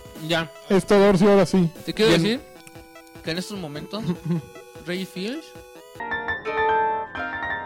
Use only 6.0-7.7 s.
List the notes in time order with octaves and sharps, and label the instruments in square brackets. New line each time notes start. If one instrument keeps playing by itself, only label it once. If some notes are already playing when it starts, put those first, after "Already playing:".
Already playing: [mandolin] A#3 D4 G4 A#4 [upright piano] A#6
[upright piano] A6
A6
[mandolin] A3 D4 A4 D#5
[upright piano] A6
G6
[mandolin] C4 D#4 A#4 F5 [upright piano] G6
[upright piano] A6
A#6
A6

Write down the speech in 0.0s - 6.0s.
Ya. Es todo, ahora sí, ahora sí. Te quiero Bien. decir que en estos momentos Ray Fields